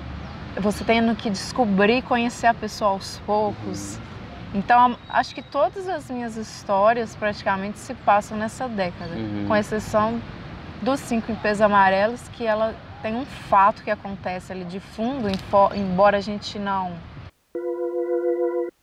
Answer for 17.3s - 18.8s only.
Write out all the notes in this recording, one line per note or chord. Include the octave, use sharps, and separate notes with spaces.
F4 B4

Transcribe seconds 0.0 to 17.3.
você tendo que descobrir, conhecer a pessoa aos poucos. Uhum. Então, acho que todas as minhas histórias praticamente se passam nessa década Uhum. com exceção dos cinco em peso amarelos, que ela tem um fato que acontece ali de fundo, embora a gente não